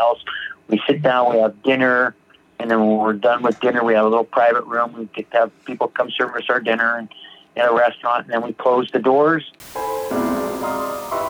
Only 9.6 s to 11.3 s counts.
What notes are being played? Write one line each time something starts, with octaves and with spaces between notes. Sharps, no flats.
A4 C5 G#5 B5
B1 F2 G#3 B3 E4 D5
D5 D#5 F5 A#5 C6 D#6
G4 B4 D#5 E5 C6 C#6